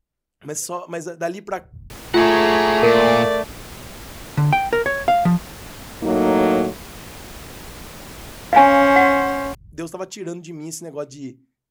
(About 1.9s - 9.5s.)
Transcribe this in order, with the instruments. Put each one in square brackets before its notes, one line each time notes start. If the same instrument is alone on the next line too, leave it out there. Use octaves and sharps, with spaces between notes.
[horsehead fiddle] A3 [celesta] F4 [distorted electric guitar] G#4 F#5 [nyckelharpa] C#5 A#5
[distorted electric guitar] A#2 [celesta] A#4 [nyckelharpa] D5
[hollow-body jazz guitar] D3
G5
A#4
C#5
F5
F3
[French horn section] A2 F#3 A#3 D#4
[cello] C#4 C5 [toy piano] F5 G#5
[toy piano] F#5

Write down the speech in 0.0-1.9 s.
mas só, mas dali pra